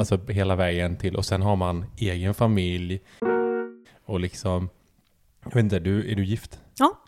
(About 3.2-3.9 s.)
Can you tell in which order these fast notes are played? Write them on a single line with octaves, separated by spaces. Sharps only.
A#3 F#4 A#4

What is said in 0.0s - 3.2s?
Alltså hela vägen till, och sen har man egen familj